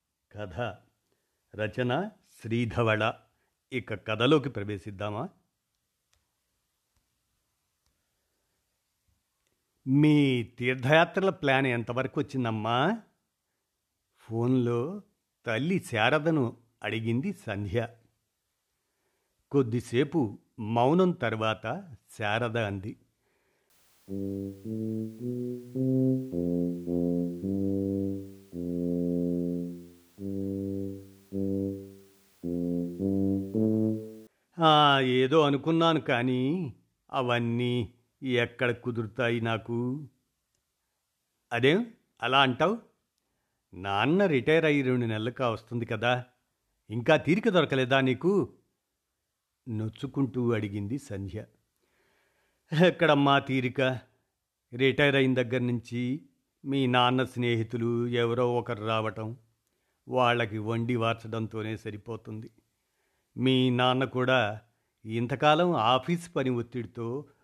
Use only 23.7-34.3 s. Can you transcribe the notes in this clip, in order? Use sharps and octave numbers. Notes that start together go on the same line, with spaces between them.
G2
A2
B2
C3
F2
F2
G2
F2
G2
G2
F2
G2
A2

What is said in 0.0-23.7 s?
కథ రచన శ్రీధవళ ఇక కథలోకి ప్రవేశిద్దామా? మీ తీర్థయాత్రల ప్లాన్ ఎంతవరకు వచ్చిందమ్మా? ఫోన్లో తల్లి శారదను అడిగింది సంధ్య. కొద్దిసేపు మౌనం తర్వాత శారద అంది.